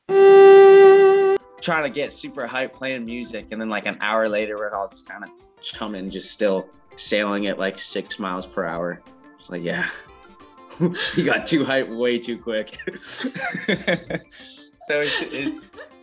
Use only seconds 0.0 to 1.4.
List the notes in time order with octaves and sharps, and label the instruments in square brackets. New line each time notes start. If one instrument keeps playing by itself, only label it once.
[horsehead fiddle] G4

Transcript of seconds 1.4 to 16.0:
trying to get super hype playing music. And then like an hour later we're all just kind of chumming just still sailing at like six miles per hour. It's like yeah. You got too hype way too quick. So it's, it's